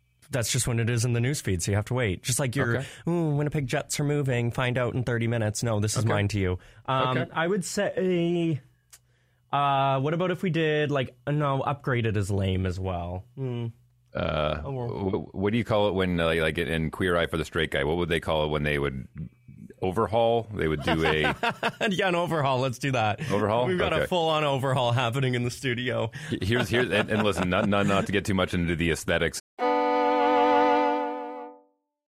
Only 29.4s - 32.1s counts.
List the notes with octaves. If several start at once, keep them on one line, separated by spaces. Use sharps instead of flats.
B3 D4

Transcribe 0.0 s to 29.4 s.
That's just when it is in the news feed, so you have to wait. Just like your Okay. ooh, Winnipeg Jets are moving, find out in thirty minutes. No, this is Okay. mine to you. Um, Okay. I would say. Uh, what about if we did like no upgraded is lame as well. Hmm. Wh- What do you call it when, uh, like, in Queer Eye for the Straight Guy? What would they call it when they would overhaul? They would do a. yeah, an overhaul. Let's do that. Overhaul? We've got Okay. a full on overhaul happening in the studio. here's here's and, and listen, not, not not to get too much into the aesthetics